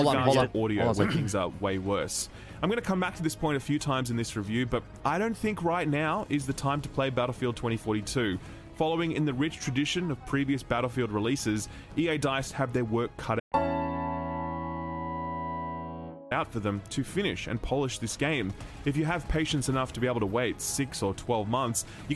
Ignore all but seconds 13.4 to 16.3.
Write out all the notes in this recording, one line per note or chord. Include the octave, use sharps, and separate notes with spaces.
E2 C#4 E4 A5 B5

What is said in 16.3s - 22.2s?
out for them to finish and polish this game. If you have patience enough to be able to wait 6 or 12 months, you're